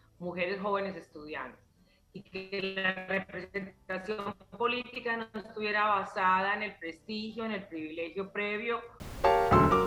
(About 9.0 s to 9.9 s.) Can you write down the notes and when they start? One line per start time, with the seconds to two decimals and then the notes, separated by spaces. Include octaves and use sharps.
9.24 G4 A#4 C#5 F5 A5
9.51 E1 D2 F#3 A4 C6 E6
9.70 F#3 A#4 D6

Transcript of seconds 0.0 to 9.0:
mujeres jóvenes estudiantes y que la representación política no estuviera basada en el prestigio, en el privilegio previo